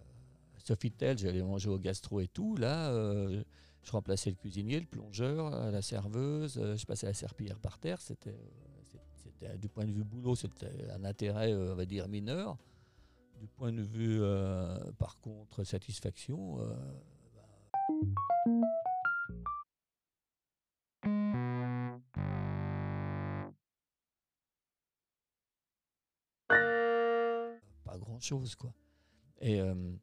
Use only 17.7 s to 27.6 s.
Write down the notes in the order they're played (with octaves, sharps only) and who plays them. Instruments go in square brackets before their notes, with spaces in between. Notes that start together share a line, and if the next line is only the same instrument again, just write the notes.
[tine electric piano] G5
D#4
G2
C#6
F5
A#3
E5
F#5
F6
A#1
D6
[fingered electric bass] G#3
B2
G1
[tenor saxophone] A#3 [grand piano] F#6 A6 A#6